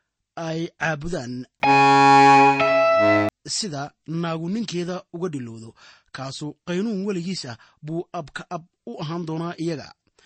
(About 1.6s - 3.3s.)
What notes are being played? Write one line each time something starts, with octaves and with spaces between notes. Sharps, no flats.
C#3 G#5
E5
G#2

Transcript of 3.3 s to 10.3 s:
sida naagu ninkeeda uga dhilowdo kaasu qaynuun weligiis ah buu abka ab u ahaan doonaa iyaga